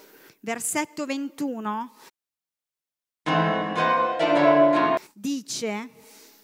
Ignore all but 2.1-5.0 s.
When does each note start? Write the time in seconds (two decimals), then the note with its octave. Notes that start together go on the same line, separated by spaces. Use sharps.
3.26 G#2 E3 A3 C4 D#4
3.75 A#3 F4 B4 C5 D#5 F#5
4.19 D4 D#4 F4 A#4 D5 E5
4.35 D3 E4 F4 C#5 E5
4.73 A#2 C#3 F3 B3 D#4 F4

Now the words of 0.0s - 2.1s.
versetto 21,